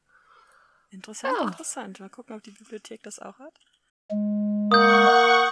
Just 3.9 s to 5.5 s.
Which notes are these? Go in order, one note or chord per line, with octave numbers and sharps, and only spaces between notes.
G#3
A#3 F#5 C#6 D#6 G6